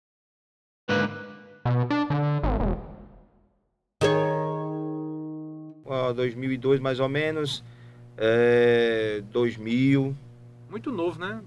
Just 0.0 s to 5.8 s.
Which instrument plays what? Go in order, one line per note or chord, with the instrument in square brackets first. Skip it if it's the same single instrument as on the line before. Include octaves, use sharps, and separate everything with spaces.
[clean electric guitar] G#2 D3 A#3 [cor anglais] B4
[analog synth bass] B2
D4
D3
G#1
E1
[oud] D#3 G#4 C#5